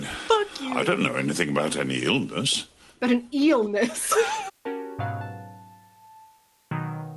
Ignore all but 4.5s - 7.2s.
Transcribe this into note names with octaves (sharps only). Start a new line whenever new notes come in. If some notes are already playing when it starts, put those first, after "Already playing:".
C#4 F#4 G4 A#4 A5
G#2 B2 F#3 F5 F#6
A5
B2 D#3 F#3